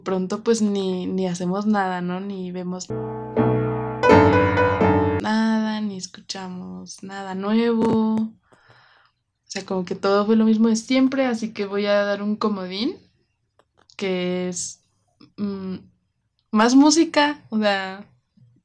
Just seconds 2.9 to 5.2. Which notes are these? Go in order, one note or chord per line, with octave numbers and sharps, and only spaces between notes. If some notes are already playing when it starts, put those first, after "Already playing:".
Already playing: B1 B2 A3
B1 B2 A3
B4
G#1 F#2 D3 A4
B4
B4
G#1 F#2 D3 A4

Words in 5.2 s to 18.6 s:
nada, ni escuchamos nada nuevo. O sea, como que todo fue lo mismo de siempre, así que voy a dar un comodín que es mm, más música, o sea,